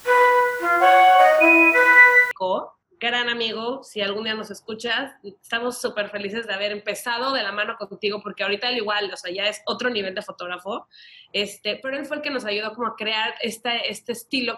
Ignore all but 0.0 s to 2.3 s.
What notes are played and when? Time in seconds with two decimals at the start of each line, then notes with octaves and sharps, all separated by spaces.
0.06 B4
0.61 F4
0.80 C#5 F#5
1.18 D#5
1.40 E4 D#7
1.73 B4 B6